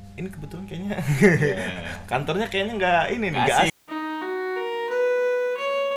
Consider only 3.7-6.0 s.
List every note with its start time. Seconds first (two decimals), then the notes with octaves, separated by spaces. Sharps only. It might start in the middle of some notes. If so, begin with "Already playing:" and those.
3.89 D#4
4.21 F#4
4.56 A#4
4.89 B4
5.57 C#5